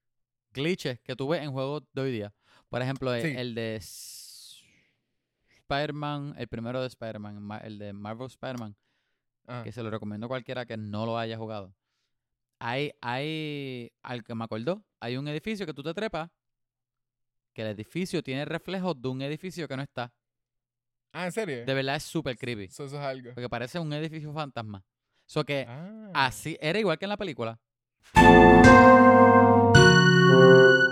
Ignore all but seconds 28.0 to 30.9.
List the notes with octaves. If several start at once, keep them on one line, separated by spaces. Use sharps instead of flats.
A1 F2 B3 A5
G#2 A#3 C4 C5
C#3 F3 F#4 F#6
C3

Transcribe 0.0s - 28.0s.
glitches que tú ves en juegos de hoy día. Por ejemplo, el, Sí. el de Spider-Man, el primero de Spider-Man, ma- el de Marvel Spider-Man, que se lo recomiendo a cualquiera que no lo haya jugado. Hay, hay, al que me acordó, hay un edificio que tú te trepas, que el edificio tiene reflejos de un edificio que no está. Ah, ¿en serio? De verdad es súper creepy. Eso, eso es algo. Porque parece un edificio fantasma. So que Ah. así, era igual que en la película.